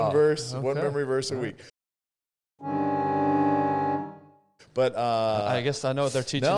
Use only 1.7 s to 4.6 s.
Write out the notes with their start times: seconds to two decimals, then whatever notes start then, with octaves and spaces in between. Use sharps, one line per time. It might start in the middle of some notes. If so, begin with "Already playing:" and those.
2.61 G2 D3 D#3 C#4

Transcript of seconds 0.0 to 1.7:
one verse, one memory verse a week.